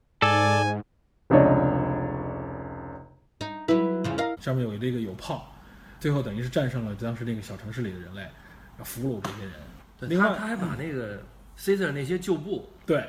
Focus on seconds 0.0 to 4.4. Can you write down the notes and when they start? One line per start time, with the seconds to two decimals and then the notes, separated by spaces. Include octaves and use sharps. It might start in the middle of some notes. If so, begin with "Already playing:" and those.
0.22 G#2 A4 D5 G#5
1.30 F1 C#2 C#3 D4 C#5 D#5
3.41 D#4
3.68 F#3 E4 B4
4.04 E2 C#3 F3
4.18 A#4 D#5 F5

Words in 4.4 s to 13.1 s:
上面有这个有炮，最后等于是战胜了当时那个小城市里的人类，俘虏这些人。对另外，他他还把那个 Caesar 那些旧部对。